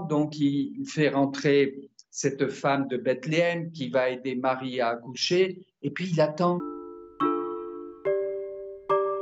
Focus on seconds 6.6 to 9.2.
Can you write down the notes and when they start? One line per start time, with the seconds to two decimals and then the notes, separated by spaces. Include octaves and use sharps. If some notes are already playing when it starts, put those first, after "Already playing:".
Already playing: D4 F4 A4 E6
7.20 D4 F4 A4 C#6 E6
8.05 G4 D5
8.90 G4 D5 A#5 D6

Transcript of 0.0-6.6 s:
donc il fait rentrer cette femme de Bethléem qui va aider Marie à accoucher, et puis il attend